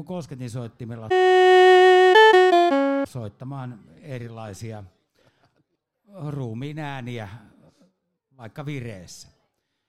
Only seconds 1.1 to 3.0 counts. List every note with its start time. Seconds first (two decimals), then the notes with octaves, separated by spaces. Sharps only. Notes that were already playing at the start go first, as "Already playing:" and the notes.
Already playing: F#4
2.14 A4
2.33 F#4
2.52 F4
2.71 C#4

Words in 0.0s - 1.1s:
kosketinsoittimella